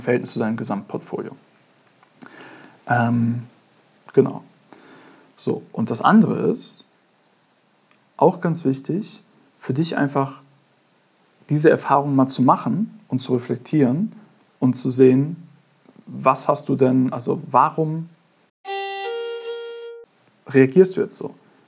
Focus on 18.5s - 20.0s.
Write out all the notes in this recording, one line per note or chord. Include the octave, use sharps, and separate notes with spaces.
G4
A#4
A#4